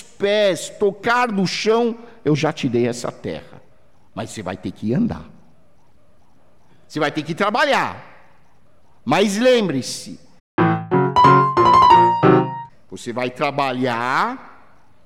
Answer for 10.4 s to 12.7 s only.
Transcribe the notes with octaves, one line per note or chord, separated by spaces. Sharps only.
A2 E3
C#3 F#3
B5
C#3 F#3 C6
A#2 F3 B5 C6
C6
B5
A#2 F3 A#5
C3 D#3 F#3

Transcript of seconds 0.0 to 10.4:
pés tocar no chão, eu já te dei essa terra. Mas você vai ter que andar. Você vai ter que trabalhar. Mas lembre-se,